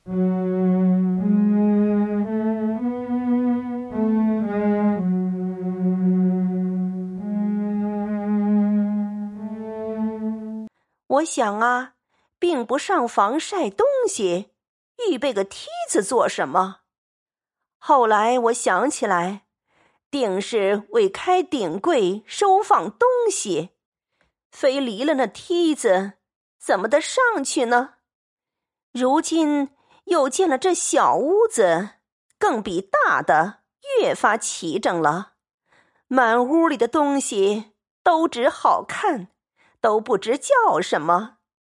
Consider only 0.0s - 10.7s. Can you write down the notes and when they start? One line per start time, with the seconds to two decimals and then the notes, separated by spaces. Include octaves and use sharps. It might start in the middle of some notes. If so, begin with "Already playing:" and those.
0.11 F#3
1.19 G#3
2.29 A3
2.84 B3
3.92 A3
4.46 G#3
5.01 F#3
7.18 G#3
9.37 A3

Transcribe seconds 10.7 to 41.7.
我想啊，并不上房晒东西。”预备个梯子做什么？后来我想起来，定是为开顶柜收放东西。非离了那梯子，怎么的上去呢？如今又见了这小屋子，更比大的越发齐整了。满屋里的东西都只好看，都不知叫什么。